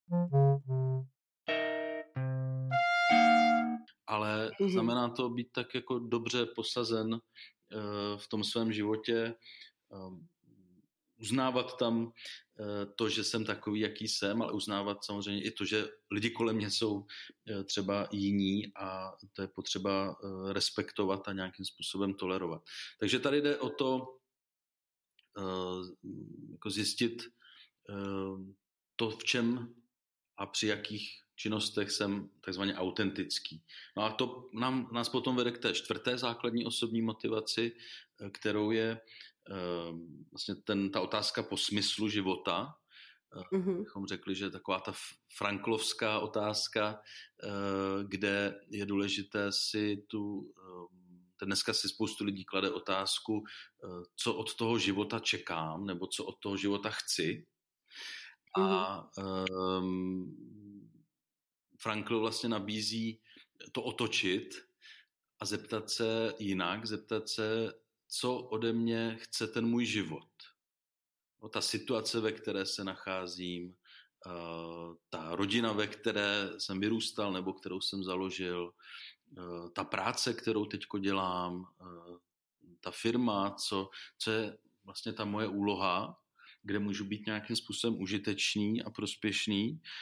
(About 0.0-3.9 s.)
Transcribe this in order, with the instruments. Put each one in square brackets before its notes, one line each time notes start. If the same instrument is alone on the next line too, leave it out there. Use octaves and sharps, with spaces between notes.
[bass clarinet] F3
C#3
C3
[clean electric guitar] D#4 A#4 E5
C3
[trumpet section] F5
[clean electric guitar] A#3 D#4 F#5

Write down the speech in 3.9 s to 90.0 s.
ale mm-hmm. znamená to být tak jako dobře posazen v tom svém životě, uznávat tam eh, to, že jsem takový, jaký jsem, ale uznávat samozřejmě i to, že lidi kolem mě jsou eh, třeba jiní a to je potřeba eh, respektovat a nějakým způsobem tolerovat. Takže tady jde o to jako zjistit to, v čem a při jakých činnostech jsem takzvaně autentický. No a to nám, nás potom vede k té čtvrté základní osobní motivaci, kterou je Ehm, vlastně ten, ta otázka po smyslu života, mm-hmm. bychom řekli, že taková ta franklovská otázka, eh, kde je důležité si tu, ehm, dneska si spoustu lidí klade otázku, eh, co od toho života čekám, nebo co od toho života chci. Mm-hmm. A um, Frankl vlastně nabízí to otočit a zeptat se jinak, zeptat se, co ode mě chce ten můj život. No, ta situace, ve které se nacházím, uh, ta rodina, ve které jsem vyrůstal nebo kterou jsem založil, uh, ta práce, kterou teď dělám, uh, ta firma, co, co je vlastně ta moje úloha, kde můžu být nějakým způsobem užitečný a prospěšný.